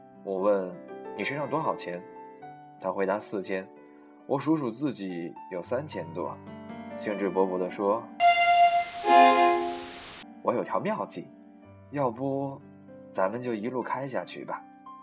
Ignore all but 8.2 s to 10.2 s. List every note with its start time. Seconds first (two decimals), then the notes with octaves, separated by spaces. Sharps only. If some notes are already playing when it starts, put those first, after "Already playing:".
Already playing: F5
9.03 C4 F4 G#4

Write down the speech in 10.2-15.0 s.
：“我有条妙计，要不咱们就一路开下去吧。